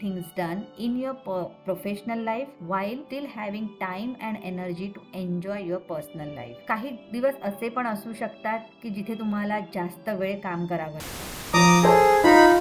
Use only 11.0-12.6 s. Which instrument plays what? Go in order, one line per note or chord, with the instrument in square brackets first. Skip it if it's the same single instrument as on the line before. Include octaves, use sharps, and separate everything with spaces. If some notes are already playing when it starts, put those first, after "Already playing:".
[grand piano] F3 [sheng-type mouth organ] A#5 D6 D#6
[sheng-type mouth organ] G#4 [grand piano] A4 C5 A5
[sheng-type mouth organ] D#4 B5 [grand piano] F4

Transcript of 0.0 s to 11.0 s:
things done in your professional life while still having time and energy to enjoy your personal life काही दिवस असे पण असू शकतात की जिथे तुम्हाला जास्त वेळ काम करावं